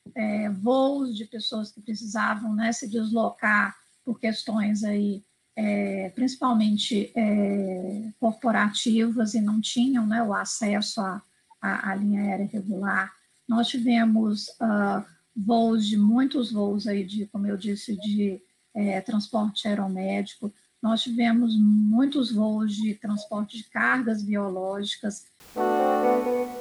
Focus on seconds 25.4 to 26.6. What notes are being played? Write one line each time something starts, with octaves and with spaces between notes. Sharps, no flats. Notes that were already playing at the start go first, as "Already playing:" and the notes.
A3 B3 D4 F#4
C4
B3
B3